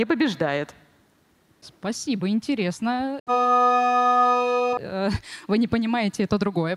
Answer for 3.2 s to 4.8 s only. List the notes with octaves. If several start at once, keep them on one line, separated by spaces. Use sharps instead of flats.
B3 D#6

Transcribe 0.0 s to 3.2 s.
побеждает. Спасибо, интересно.